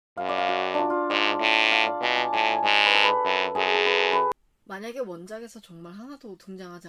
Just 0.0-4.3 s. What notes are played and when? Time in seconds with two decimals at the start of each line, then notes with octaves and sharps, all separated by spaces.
0.17 F#2 F5
0.29 D5
0.38 F5
0.49 F#4
0.74 D4 F4
0.90 F4
1.10 G#2 D5
1.41 A2
1.72 F5
1.87 D5
2.02 B2 G#5
2.17 A5
2.33 A2 G#5
2.48 A5
2.64 G#2 G#5
2.86 B4
2.95 A4
3.04 B4
3.25 F#2
3.55 F#2 G#4
3.74 A4
3.87 B4
4.13 B4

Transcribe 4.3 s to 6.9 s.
만약에 원작에서 정말 하나도 등장하지